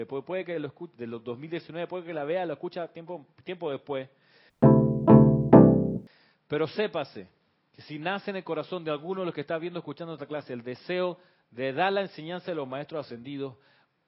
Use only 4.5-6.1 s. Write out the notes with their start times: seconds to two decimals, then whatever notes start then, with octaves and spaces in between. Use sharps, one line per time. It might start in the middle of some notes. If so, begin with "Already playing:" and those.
4.62 D2 C3 A3 E4
5.08 D2 C3 A3 E4
5.53 C2 C3 E3 A3 D4